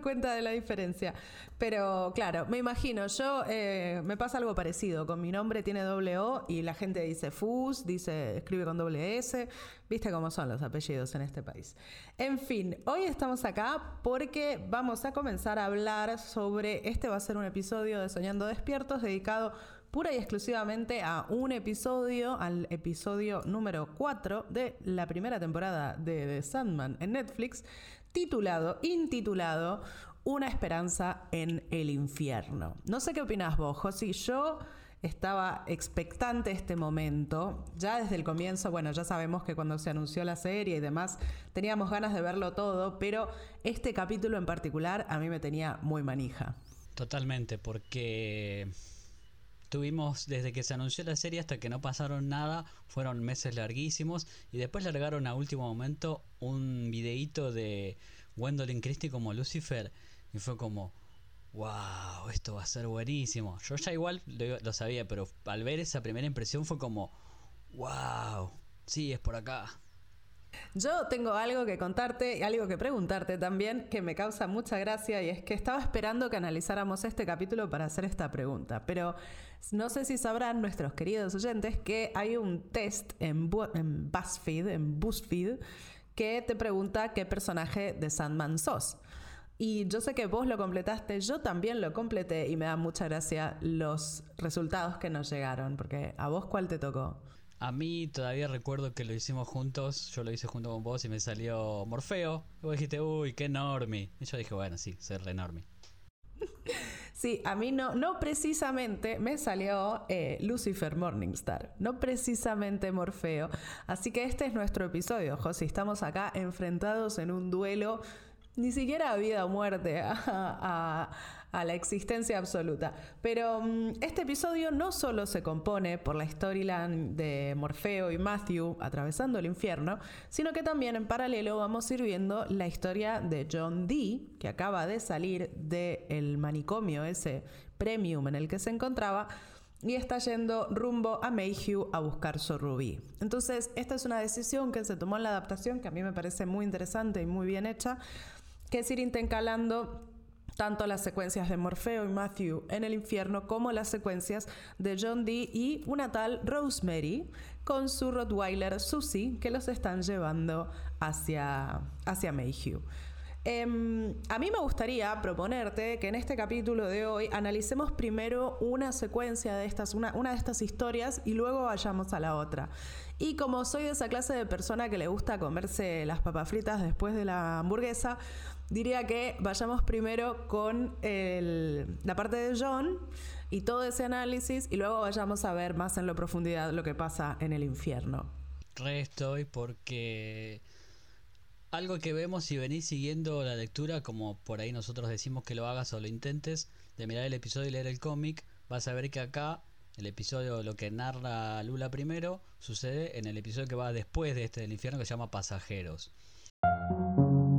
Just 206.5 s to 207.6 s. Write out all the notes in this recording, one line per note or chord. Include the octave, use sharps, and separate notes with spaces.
F2 F5
F#3
C#3